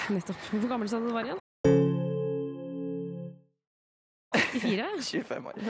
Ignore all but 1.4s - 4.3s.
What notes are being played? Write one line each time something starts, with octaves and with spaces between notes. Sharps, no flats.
C#3 F3 C#4 A4 C5